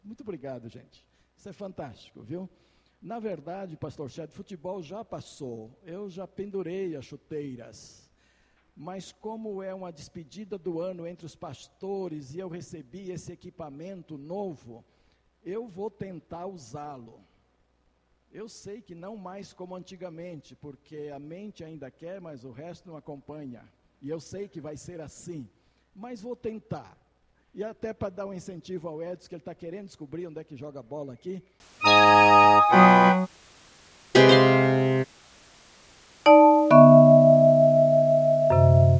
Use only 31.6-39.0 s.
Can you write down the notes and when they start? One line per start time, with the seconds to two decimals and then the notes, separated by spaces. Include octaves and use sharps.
31.84 G#2 D#5 G#5 A#5 D#6
32.72 B2 F#3 F4 B4 G5 B5
34.15 C3 G#3 G4 B4
34.29 C5 F5 C6
36.26 D#4 D5 A5
36.71 D3 B3 D#5 E5 C#6
38.50 F#2 C3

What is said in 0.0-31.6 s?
Muito obrigado, gente. Isso é fantástico, viu? Na verdade, pastor Chad, futebol já passou. Eu já pendurei as chuteiras. Mas como é uma despedida do ano entre os pastores e eu recebi esse equipamento novo, eu vou tentar usá-lo. Eu sei que não mais como antigamente, porque a mente ainda quer, mas o resto não acompanha. E eu sei que vai ser assim. Mas vou tentar. E até para dar um incentivo ao Edson, que ele está querendo descobrir onde é que joga bola aqui,